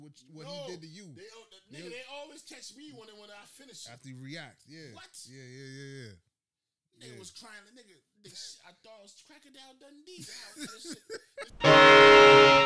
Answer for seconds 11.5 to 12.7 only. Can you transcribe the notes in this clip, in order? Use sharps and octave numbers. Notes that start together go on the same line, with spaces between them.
D#3 G#3 G#4 C#5 A#5 C6 E6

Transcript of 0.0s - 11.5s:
what what No, he did to you They, the- nigga, They- they always catch me when when I finish. after you react. Yeah. What? Yeah, yeah, yeah, yeah. Nigga Yeah. was crying. The nigga, the sh- I thought it was Crocodile Dundee. The shit, the